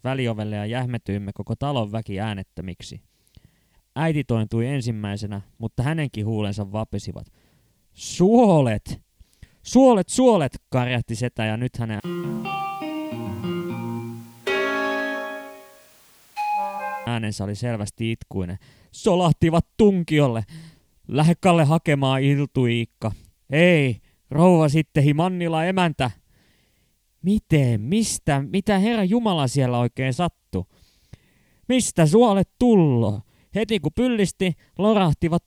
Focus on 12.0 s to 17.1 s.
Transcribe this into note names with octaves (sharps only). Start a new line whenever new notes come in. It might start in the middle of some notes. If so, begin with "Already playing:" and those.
F3
D2
G4
D#4
A#2
G2
F3
A#2
A3 C#4 G4 C#5 D#5 G#5
G#5
G3
C5